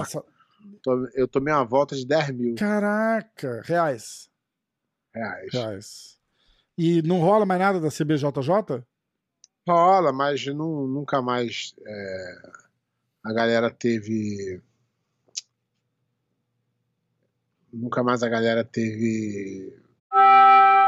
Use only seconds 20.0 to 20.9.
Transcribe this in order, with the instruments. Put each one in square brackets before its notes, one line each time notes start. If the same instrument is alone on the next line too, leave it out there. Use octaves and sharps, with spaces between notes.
[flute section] G4 G5 E6